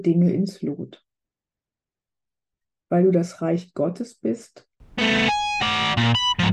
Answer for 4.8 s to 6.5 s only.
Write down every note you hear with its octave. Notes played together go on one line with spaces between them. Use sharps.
A3 B3
G#5
F#4 D5
A#2
B5
G#2 F3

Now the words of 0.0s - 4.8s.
Dinge ins Lot. Weil du das Reich Gottes bist,